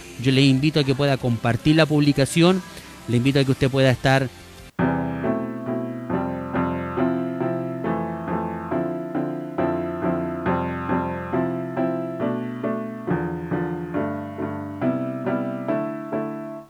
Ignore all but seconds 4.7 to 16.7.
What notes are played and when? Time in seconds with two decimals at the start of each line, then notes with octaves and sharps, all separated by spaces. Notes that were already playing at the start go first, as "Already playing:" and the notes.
4.79 E2 C3 E3 G3 C4
5.22 B2 A3 C4 E4
5.66 B2 A3 C4 E4
6.10 F2 C3 G3 C4
6.53 F2 C3 G3 C4
6.97 C3 F3 C4 E4
7.40 C3 F3 C4 E4
7.84 F2 E3 A3
8.28 F2 E3 A3
8.71 D3 F3 C4 E4
9.15 D3 F3 C4 E4
9.58 F2 D3 F3 C4 E4
10.02 F2 D3 F3 C4 E4
10.46 F2 C3 G3 C4
10.89 F2 C3 G3 C4
11.32 C3 F3 C4 E4
11.76 C3 F3 C4 E4
12.20 B2 A3 D4
12.63 B2 A3 D4
13.07 E2 D3 F3
13.51 E2 D3 F3
13.94 G2 D3 A3
14.38 G2 D3 A3
14.81 C3 G3 B3 E4
15.25 C3 G3 B3 E4
15.68 D3 A3 E4
16.12 D3 A3 E4